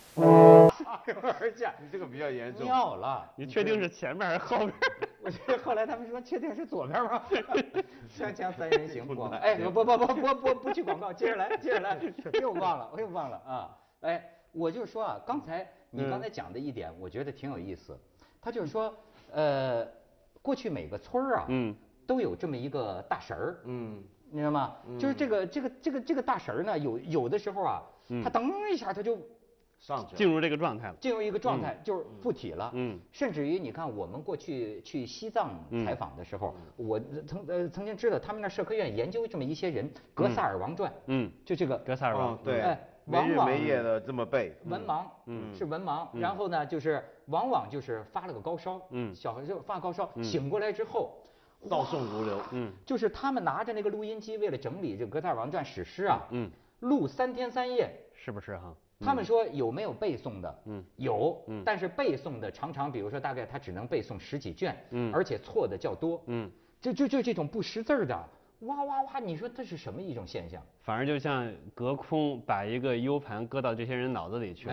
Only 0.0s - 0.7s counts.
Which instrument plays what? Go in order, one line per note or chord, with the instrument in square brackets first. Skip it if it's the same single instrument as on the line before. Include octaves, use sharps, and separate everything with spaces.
[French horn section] D3 E3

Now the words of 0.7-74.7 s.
而 下。你这个比较严重。尿了。你确定是前面还是后面？我觉得后来他们说确定是左边吗？锵锵三人行广哎不不不不不不不去广告，接着来接着来，又忘了我又忘了啊！哎，我就说啊，刚才你刚才讲的一点，我觉得挺有意思。他就是说，呃。过去每个村儿啊，嗯，都有这么一个大神儿，嗯，你知道吗？就是这个这个这个这个大神儿呢，有有的时候啊，他噔一下他就上去进入这个状态了，进入一个状态就是附体了，嗯，甚至于你看我们过去去西藏采访的时候，我曾呃曾经知道他们那社科院研究这么一些人，格萨尔王传，嗯，就这个。格萨尔王，对，没日没夜的这么背，文盲，嗯，是文盲，然后呢，就是往往就是发了个高烧，嗯，小孩就发高烧，醒过来之后，倒送如流，嗯，就是他们拿着那个录音机，为了整理这《格萨尔王传》史诗啊，嗯，录三天三夜，是不是哈？他们说有没有背诵的？嗯，有，嗯，但是背诵的常常，比如说大概他只能背诵十几卷，嗯，而且错的较多，嗯，就就就这种不识字儿的。哇哇哇！你说这是什么一种现象？反而就像隔空把一个 U 盘搁到这些人脑子里去了。